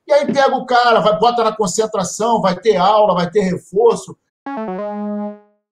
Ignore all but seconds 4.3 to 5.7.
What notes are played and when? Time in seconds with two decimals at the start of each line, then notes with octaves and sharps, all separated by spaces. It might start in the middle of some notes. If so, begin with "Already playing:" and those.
4.46 C#4
4.57 A3
4.68 F#3
4.78 G#3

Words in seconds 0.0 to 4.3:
E aí pega o cara, vai bota na concentração, vai ter aula, vai ter reforço,